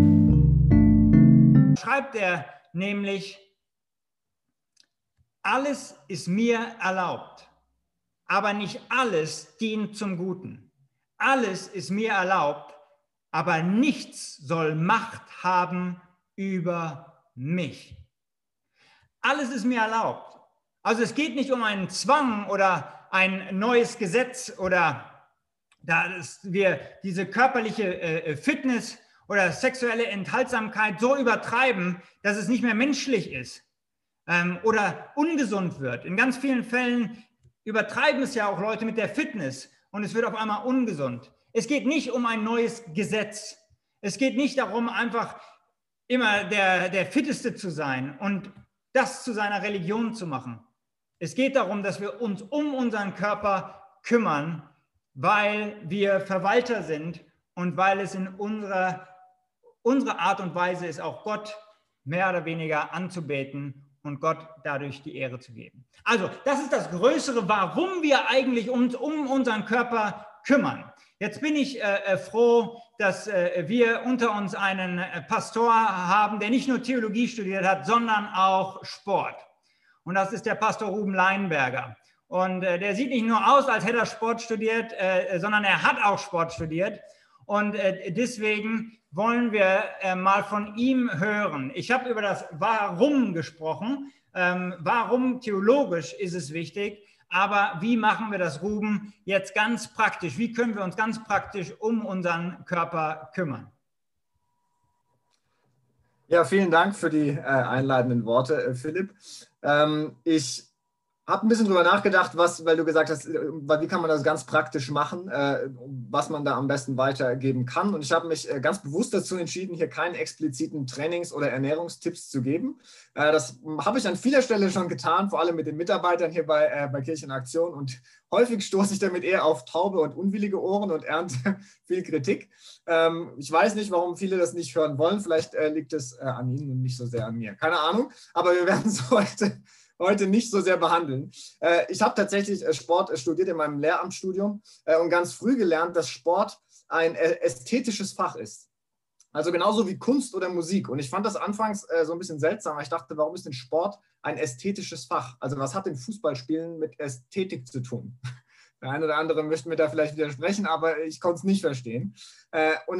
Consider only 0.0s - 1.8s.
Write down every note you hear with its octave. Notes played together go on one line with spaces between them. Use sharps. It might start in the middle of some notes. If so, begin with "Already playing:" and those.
Already playing: G2 E3 A3 D4
C2 C3 D#3
G1 G2 E3 A3 D4
C#3 E3 A3 C4 D#4
D3 G3 C4